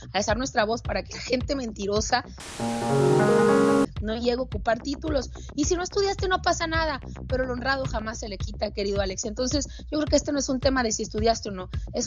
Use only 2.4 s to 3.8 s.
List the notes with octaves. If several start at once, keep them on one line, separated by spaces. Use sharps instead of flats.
A#2
A#2
C#3
F#3
D#3
G#3
A#3
G#3
C#4
C#4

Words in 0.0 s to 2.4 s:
a alzar nuestra voz para que la gente mentirosa